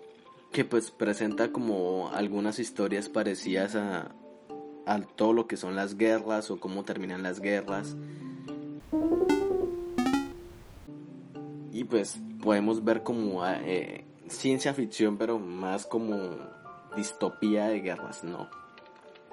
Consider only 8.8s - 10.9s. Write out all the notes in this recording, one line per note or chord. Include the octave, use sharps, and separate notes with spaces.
D#4
E4
F4
F#4
D4 G4
G4
F#4
F4
B3
C4
C#4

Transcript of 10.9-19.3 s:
Y pues podemos ver como eh, ciencia ficción, pero más como distopía de guerras, ¿no?